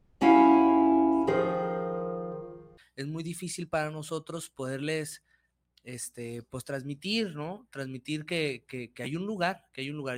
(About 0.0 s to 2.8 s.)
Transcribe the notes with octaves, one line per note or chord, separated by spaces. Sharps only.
D#2 C#4 E4 F#4 F5 G#5
D#3 F3 G#4 A#4 C5